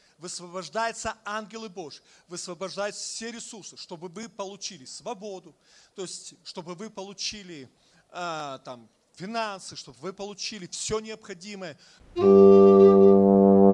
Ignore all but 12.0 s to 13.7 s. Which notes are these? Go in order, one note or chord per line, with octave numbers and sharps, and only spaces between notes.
F4
G2 G4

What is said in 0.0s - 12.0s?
высвобождаются ангелы Божьи, высвобождаются все ресурсы, чтобы вы получили свободу, то есть, чтобы вы получили а, там, финансы, чтобы вы получили все необходимое,